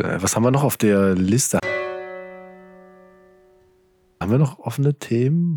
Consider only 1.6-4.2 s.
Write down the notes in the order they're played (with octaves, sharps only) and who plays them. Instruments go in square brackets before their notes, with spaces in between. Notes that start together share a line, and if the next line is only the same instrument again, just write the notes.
[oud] F#3 [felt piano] D5 B6